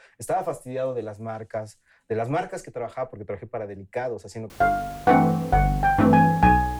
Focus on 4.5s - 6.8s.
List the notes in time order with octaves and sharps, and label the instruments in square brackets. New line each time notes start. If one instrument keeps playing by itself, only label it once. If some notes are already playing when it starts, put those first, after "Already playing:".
[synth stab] G1 [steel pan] F5
[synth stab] G2 E3 A3 C4 [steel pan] F#5
[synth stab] G1 [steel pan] F#5
[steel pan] G5
[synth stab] G2 E3 A3 C4
[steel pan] G#5
[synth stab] B1 [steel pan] G#5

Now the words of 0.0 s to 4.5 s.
Estaba fastidiado de las marcas, de las marcas que trabajaba, porque trabajé para Delicados, haciendo